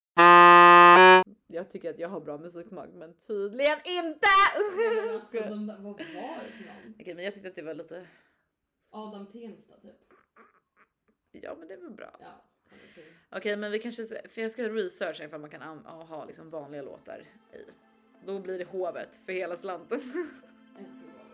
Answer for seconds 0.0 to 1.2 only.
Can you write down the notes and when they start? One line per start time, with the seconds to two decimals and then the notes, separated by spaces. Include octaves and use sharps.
0.18 F3
0.96 F#3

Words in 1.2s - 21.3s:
Jag tycker att jag har bra musiksmak men tydligen inte! Men alltså, de, där- vad var det för någon? Okej men jag tyckte att det var lite, Adam Tensta typ. ja men det var bra. Ja. okej. Okej men vi kanske, för jag ska researcha ifall man kan an- ha liksom vanliga låtar i. Då blir det hovet för hela slanten.